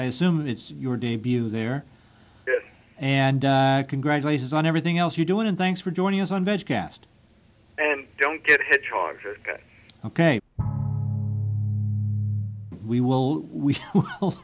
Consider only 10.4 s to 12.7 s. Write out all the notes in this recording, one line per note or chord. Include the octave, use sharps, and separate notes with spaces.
G#2 C#3 F#3 G#3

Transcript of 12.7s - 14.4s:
we will we will